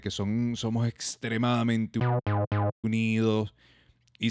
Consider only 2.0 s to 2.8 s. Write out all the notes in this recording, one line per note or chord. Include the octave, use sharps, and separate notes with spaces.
B2
G#2
G#2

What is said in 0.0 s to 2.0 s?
que son, somos extremadamente